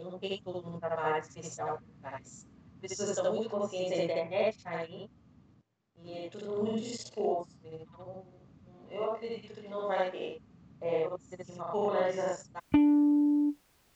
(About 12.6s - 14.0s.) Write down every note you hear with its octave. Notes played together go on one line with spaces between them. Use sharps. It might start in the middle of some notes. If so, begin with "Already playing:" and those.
D4